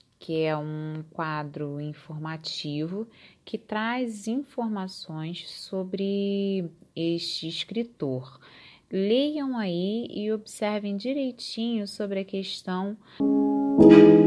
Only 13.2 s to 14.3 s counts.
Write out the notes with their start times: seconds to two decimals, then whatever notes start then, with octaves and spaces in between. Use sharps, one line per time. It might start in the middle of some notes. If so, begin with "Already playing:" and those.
Already playing: G#3 C#4
13.78 E3 G#3 B3 D#4 G#4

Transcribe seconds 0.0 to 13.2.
que é um quadro informativo que traz informações sobre este escritor. Leiam aí e observem direitinho sobre a questão